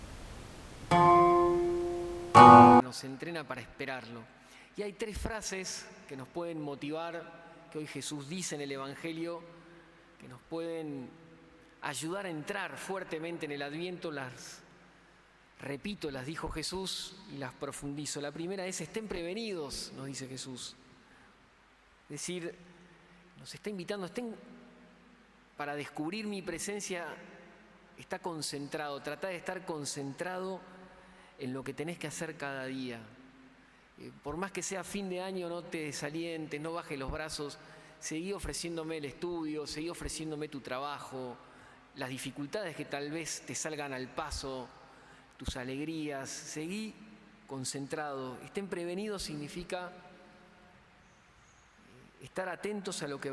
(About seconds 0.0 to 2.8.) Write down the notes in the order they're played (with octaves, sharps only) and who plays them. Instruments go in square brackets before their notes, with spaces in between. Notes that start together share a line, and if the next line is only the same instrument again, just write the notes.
[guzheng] F3
[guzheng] A#2 B3 F#4 [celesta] G#5 A5 C#6